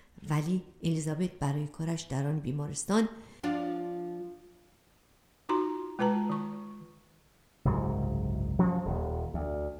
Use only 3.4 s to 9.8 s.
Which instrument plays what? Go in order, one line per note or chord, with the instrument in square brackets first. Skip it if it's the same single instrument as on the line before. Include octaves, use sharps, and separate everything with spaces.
[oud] F3 D4 F4
[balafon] D#4 F4 F#4 A#5 C6
G#3 F4 B4 A5 A#5
D#3 C#6
[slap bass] F#1 C2 G#2 F#3
F3 F#3 C#4
D#1 D#2
D2